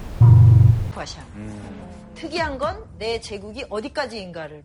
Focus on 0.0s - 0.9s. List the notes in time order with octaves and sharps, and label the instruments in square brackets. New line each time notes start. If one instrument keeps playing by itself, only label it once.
[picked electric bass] A#2
C#3
E3
F#2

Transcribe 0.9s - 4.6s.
과시하는. 특이한 건내 제국이 어디까지인가를